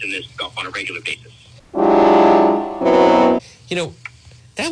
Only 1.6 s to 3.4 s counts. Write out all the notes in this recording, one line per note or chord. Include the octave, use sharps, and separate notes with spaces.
F#3 G#3 D4 E4 F4 G4
F#2 B2 F#3 B3 C4 E4